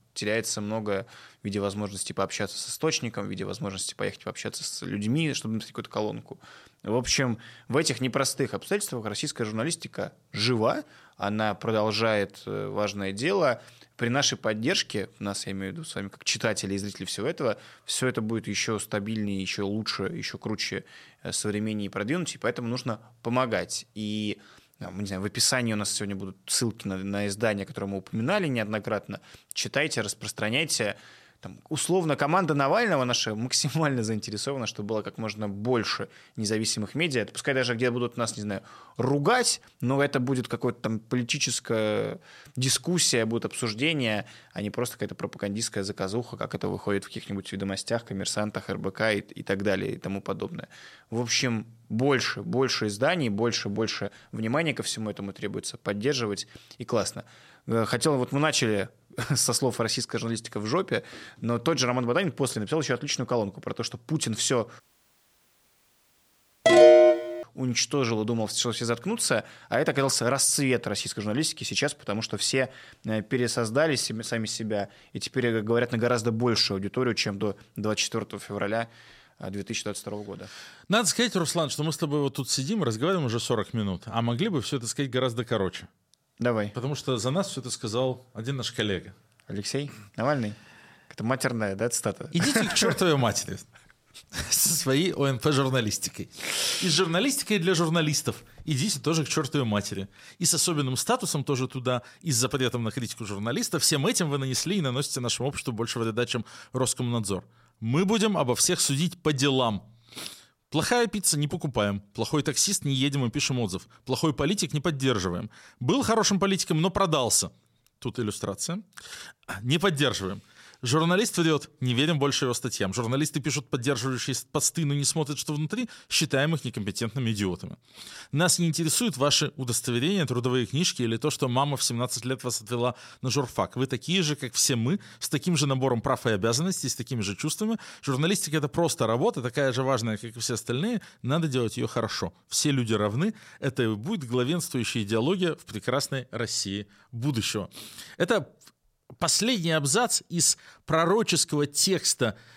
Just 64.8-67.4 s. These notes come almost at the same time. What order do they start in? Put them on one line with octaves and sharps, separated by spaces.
E5 F4 F#5 D#5 A#4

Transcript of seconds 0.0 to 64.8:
теряется много в виде возможности пообщаться с источником, в виде возможности поехать пообщаться с людьми, чтобы написать какую-то колонку. В общем, в этих непростых обстоятельствах российская журналистика жива, она продолжает э, важное дело. При нашей поддержке, нас, я имею в виду с вами, как читатели и зрители всего этого, все это будет еще стабильнее, еще лучше, еще круче, э, современнее и продвинутее, поэтому нужно помогать. И не знаю, в описании у нас сегодня будут ссылки на, на издания, которые мы упоминали неоднократно. Читайте, распространяйте. Там, условно, команда Навального наша максимально заинтересована, чтобы было как можно больше независимых медиа. Это пускай даже где будут нас, не знаю, ругать, но это будет какая-то там политическая дискуссия, будет обсуждение, а не просто какая-то пропагандистская заказуха, как это выходит в каких-нибудь ведомостях, коммерсантах, РБК и, и так далее и тому подобное. В общем, больше, больше изданий, больше, больше внимания ко всему этому требуется, поддерживать, и классно. Э, хотел, вот мы начали со слов российская журналистика в жопе, но тот же Роман Баданин после написал еще отличную колонку про то, что Путин все